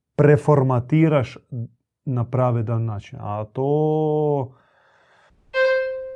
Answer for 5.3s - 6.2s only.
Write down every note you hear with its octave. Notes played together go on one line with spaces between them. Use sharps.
C5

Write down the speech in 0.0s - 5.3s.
preformatiraš na pravedan način. A to